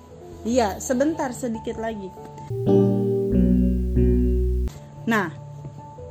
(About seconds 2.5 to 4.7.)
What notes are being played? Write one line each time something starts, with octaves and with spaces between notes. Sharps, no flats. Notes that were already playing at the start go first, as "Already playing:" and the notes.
Already playing: A#2 G4
A#2 G3 A#3 D4 G4
B1 B2 F#3
B1 B2 F#3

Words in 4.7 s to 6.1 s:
nah